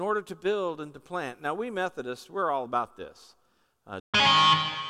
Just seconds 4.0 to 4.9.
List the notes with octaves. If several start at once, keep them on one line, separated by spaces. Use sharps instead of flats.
G#3
C#4
D#3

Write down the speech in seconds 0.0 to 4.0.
order to build and to plant. Now, we Methodists, we're all about this. Uh,